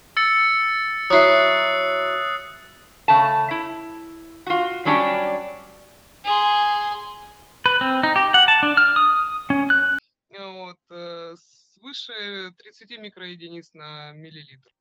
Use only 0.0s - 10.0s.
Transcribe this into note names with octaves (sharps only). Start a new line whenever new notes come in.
E6 A6 C#7
F#3 E4 D#6 F#6 C7
C#3 A3 A5
E4
F4 F#4
F#3 G3 C#4 D4 E4 G4
G#4 C6
B4
C4
D#4
G4
F#5
A5
D4
F6
D#6
C#4
F#6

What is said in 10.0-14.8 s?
вот, э, свыше 30 микроединиц на миллилитр.